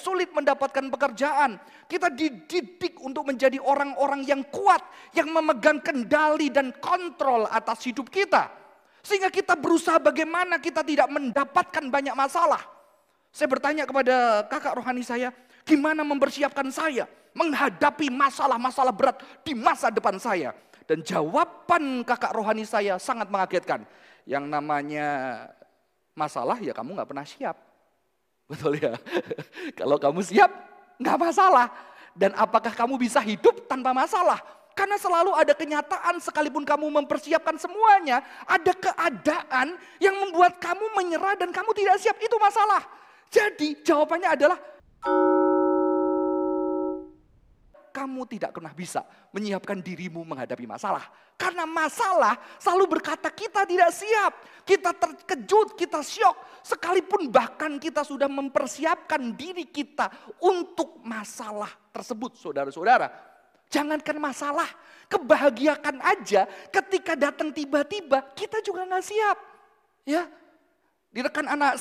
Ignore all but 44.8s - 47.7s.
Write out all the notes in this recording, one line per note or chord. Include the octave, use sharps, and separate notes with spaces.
D#4 F#4 C#5 G#5 A#5 E6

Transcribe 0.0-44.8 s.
sulit mendapatkan pekerjaan. Kita dididik untuk menjadi orang-orang yang kuat, yang memegang kendali dan kontrol atas hidup kita. Sehingga kita berusaha bagaimana kita tidak mendapatkan banyak masalah. Saya bertanya kepada kakak rohani saya, gimana mempersiapkan saya menghadapi masalah-masalah berat di masa depan saya. Dan jawaban kakak rohani saya sangat mengagetkan. Yang namanya masalah ya kamu nggak pernah siap. Betul ya? Kalau kamu siap nggak masalah. Dan apakah kamu bisa hidup tanpa masalah? Karena selalu ada kenyataan sekalipun kamu mempersiapkan semuanya. Ada keadaan yang membuat kamu menyerah dan kamu tidak siap. Itu masalah. Jadi jawabannya adalah